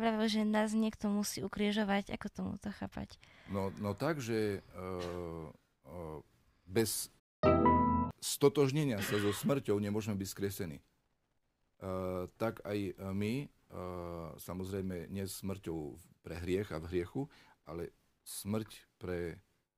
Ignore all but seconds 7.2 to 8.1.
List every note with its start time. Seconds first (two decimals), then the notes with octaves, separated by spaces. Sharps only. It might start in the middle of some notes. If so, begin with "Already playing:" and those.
7.43 F1 E2 E4 G4 D#5 E6
7.62 A3 B3 B5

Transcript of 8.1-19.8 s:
stotožnenia sa so smrťou nemôžeme byť skresení. E, tak aj my, e, samozrejme, nie smrťou pre hriech a v hriechu, ale smrť pre,